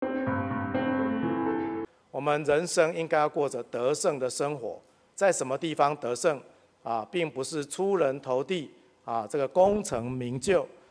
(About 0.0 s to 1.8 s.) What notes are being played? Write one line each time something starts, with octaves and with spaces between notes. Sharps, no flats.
C4
G2
G2
C4
A3
E3
A4